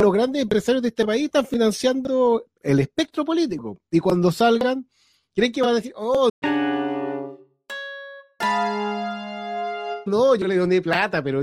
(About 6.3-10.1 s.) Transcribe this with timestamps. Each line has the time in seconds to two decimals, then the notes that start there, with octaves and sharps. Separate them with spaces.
6.44 C#3 D4 G4 F#5 G#5 A#5
7.70 C#5
8.40 G#3 G#4 F5 A5 B5